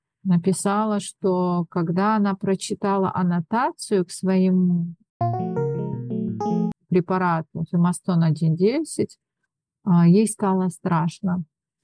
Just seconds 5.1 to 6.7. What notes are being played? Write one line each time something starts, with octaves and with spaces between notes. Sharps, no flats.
A#2 F4
F#4
F3 A3
C#3 A#4
F3 G#3
B2
F#3 A3
A2
G#4
F3 A3